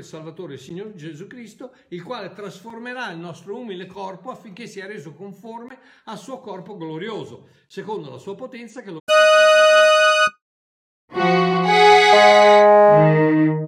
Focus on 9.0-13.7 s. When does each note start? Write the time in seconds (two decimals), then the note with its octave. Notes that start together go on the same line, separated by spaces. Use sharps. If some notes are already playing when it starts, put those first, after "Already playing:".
9.09 D#5 D#6 F#6
11.14 F3 F#4
11.68 G#4 F#5 B6
12.13 G#3
12.90 D#3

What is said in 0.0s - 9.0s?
Salvatore, il Signore Gesù Cristo, il quale trasformerà il nostro umile corpo affinché sia reso conforme al suo corpo glorioso, secondo la sua potenza che lo